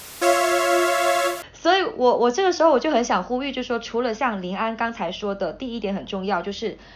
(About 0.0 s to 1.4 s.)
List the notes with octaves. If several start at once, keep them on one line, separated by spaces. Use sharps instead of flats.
F4 C#5 E5 F5